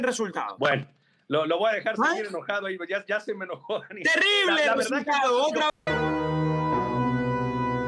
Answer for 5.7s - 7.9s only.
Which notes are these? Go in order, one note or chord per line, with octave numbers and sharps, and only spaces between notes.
D#2 D#3 B4
C2 B2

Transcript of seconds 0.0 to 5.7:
resultado? Bueno, Lo, lo, voy a dejar seguir enojado ahí, ya, ya, se me enojó. Dani. Terrible la, la resultado, otra